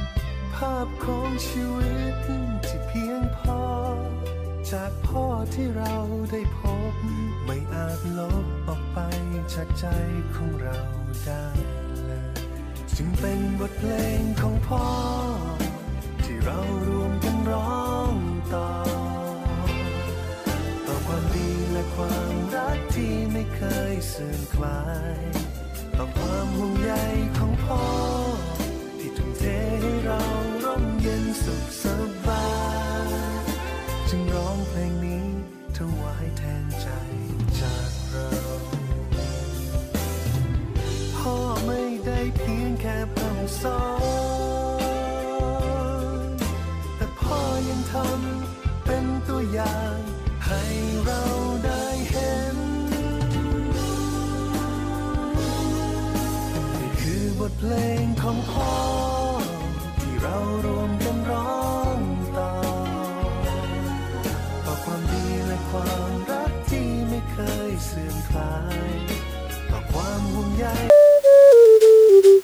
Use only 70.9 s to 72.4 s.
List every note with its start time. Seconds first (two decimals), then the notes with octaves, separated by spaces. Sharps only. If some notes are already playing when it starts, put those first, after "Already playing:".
Already playing: D5
71.24 C#5
71.52 A#4
71.66 A4
71.81 A4
72.09 G4
72.23 G4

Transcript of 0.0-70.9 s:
ภาพของชีวิตที่เพียงพอจากพ่อที่เราได้พบไม่อาจลบออกไปจากใจของเราได้เลยจึงเป็นบทเพลงของพ่อที่เรารวมกันร้องต่อต่อความดีและความรักที่ไม่เคยเสื่อมคลายต่อความห่วงใยของพ่อให้เราร่มเย็นสุขสบายจึงร้องเพลงนี้ถวายแทนใจจากเราพ่อไม่ได้เพียงแค่พร่ำสอนแต่พ่อยังทำเป็นตัวอย่างให้เราได้เห็นนี่คือบทเพลงของพ่อเรารวมกันร้องต่อต่อความดีและความรักที่ไม่เคยเสื่อมคลายต่อความห่วงใย